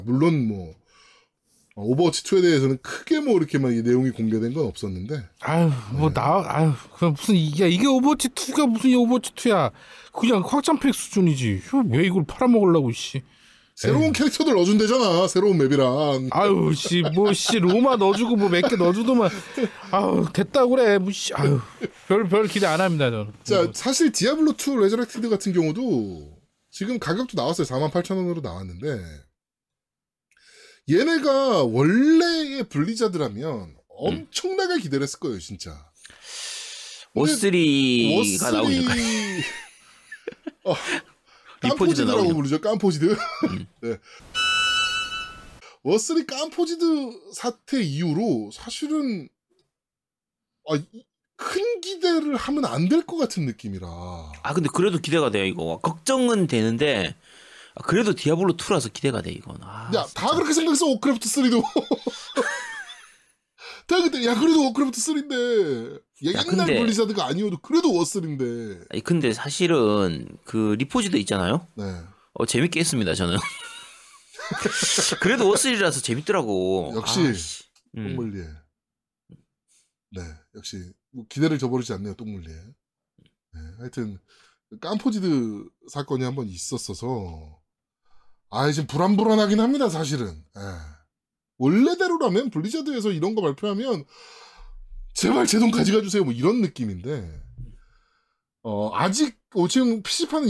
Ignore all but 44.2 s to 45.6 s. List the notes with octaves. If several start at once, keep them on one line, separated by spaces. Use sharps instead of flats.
E6 F#6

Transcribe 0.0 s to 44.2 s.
물론 뭐, 어, 오버워치 2에 대해서는 크게 뭐 이렇게 막이 내용이 공개된 건 없었는데, 아유 뭐나 아유 그냥 무슨 이게 이게 오버워치 2가 무슨 오버워치 2야 그냥 확장팩 수준이지 왜 이걸 팔아먹으려고 씨 새로운 캐릭터들 넣어준대잖아. 새로운 map이랑. 아유 씨뭐씨 로마 넣어주고 뭐몇개 넣어주더만 아유 됐다 그래 뭐씨 아유 별별 기대 안 합니다 저는 자, 사실 디아블로2 레저렉티드 같은 경우도 지금 가격도 나왔어요. 48,000원으로 나왔는데, 얘네가 원래의 블리자드라면 엄청나게 기대를 했을 거예요, 진짜. 워3가 나오니까. 어, 나오니까. 부르죠, 깜포지드. 네.